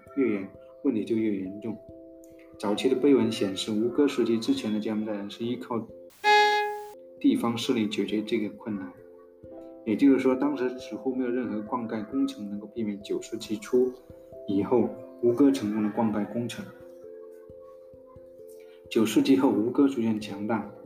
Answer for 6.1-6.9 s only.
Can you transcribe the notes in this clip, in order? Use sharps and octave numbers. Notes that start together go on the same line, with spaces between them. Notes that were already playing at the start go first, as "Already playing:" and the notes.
G#4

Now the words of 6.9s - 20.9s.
地方势力解决这个困难。也就是说，当时似乎没有任何灌溉工程能够避免九世纪初以后吴哥成功的灌溉工程。九世纪后，吴哥逐渐强大，